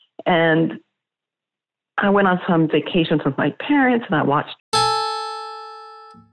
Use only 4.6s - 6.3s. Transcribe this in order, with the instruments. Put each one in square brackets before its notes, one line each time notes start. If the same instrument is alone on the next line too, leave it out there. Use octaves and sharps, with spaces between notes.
[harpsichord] A4 G#5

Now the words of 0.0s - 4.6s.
and I went on some vacations with my parents, and I watched